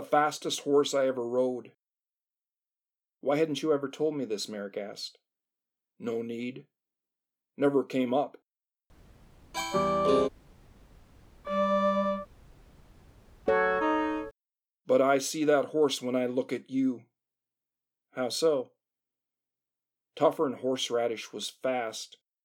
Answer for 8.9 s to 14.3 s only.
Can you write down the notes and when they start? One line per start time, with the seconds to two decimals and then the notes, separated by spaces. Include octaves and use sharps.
9.55 E4 G5 C#6
9.74 E2 G3 D5
10.05 C#2 C3
11.48 G3 D5
13.48 F#3 F#4 A4 C#5
13.80 D#4